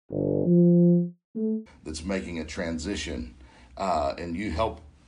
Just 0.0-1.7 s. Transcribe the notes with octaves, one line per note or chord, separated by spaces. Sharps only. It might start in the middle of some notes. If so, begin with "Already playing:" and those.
G1
F3
A3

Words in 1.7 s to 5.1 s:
that's making a transition, uh, and you help